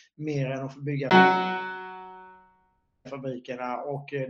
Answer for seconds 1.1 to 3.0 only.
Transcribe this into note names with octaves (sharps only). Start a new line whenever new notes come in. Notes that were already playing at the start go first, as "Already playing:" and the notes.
F#3 F#4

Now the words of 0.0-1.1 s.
mer än att få bygga